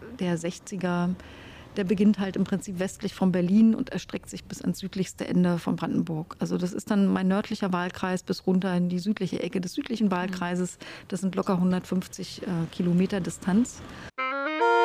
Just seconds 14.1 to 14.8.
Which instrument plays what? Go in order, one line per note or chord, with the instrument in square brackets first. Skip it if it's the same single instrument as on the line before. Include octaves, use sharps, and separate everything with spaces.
[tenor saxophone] C4
C#4
D#4
[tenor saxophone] F4 [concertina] A#4